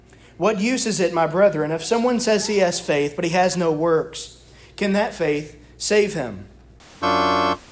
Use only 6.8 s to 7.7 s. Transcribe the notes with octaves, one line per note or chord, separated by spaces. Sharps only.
F#2 D4 F4 C#6 E6 G6